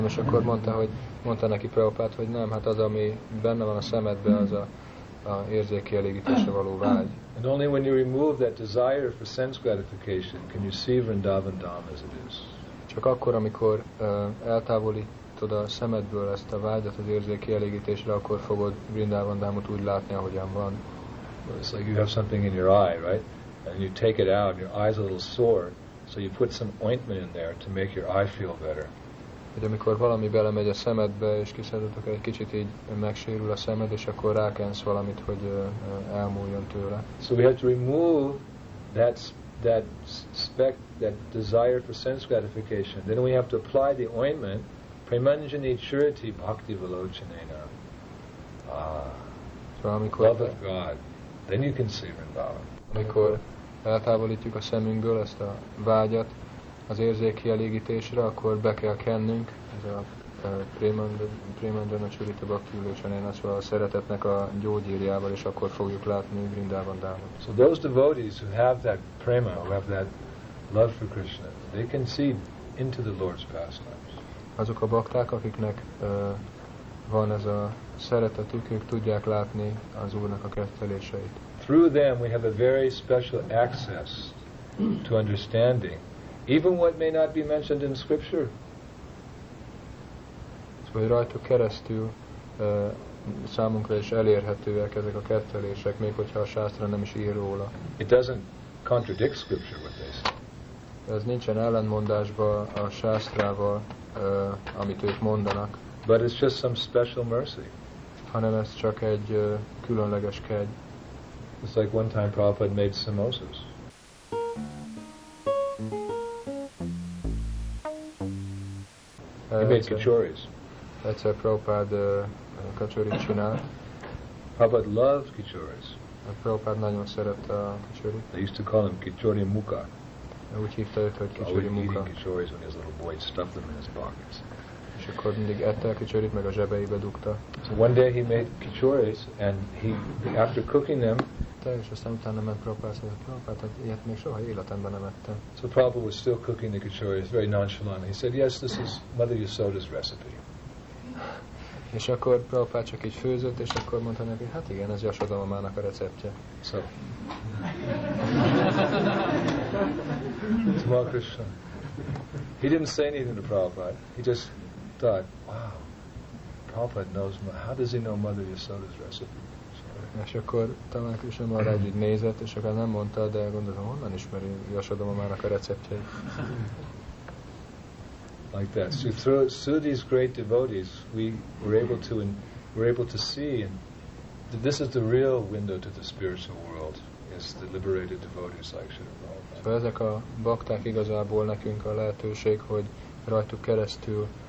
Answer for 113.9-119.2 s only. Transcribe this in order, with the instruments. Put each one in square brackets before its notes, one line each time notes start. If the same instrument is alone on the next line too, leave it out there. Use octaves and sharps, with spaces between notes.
[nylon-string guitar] A#4
D2
D#4
C#5
A2
G#4
A#4
C#4
[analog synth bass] F2
A1
D#4
G2